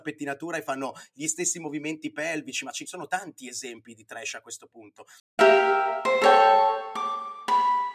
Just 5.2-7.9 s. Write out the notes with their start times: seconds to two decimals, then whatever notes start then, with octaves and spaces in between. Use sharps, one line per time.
5.39 G4 A#4 E5 F5
6.05 C5
6.22 A4 C#5 G5
6.95 D6
7.48 B5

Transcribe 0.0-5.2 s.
pettinatura e fanno gli stessi movimenti pelvici, ma ci sono tanti esempi di trash a questo punto.